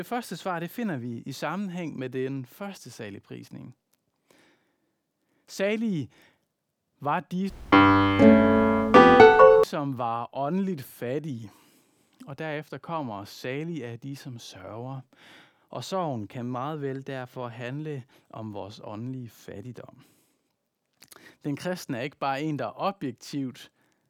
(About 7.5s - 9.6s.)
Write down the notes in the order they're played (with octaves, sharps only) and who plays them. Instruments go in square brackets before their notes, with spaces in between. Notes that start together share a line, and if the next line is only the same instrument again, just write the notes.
[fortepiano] G2
[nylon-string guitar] A3 C#4
[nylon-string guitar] F2 [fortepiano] B3 G4 [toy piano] A5 D6
[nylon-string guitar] A4 [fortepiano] F#5
[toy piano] C5 B5 C#6